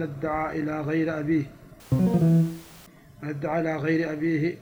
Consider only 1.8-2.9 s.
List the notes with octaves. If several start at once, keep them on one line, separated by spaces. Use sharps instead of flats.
C3
F#3
A#3
F3
E3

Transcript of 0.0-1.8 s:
ادعى إلى غير أبيه